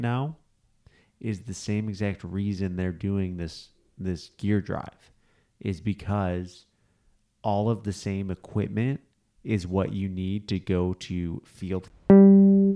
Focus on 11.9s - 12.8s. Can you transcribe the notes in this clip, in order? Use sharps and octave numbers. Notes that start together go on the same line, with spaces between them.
G3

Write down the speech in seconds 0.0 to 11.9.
now is the same exact reason they're doing this this gear drive is because all of the same equipment is what you need to go to field